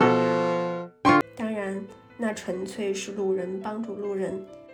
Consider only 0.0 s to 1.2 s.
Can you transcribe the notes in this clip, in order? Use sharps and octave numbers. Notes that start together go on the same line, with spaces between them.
B2 F3 A4
D3 F4 G5 C6 C#6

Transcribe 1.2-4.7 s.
当然，那纯粹是路人帮助路人，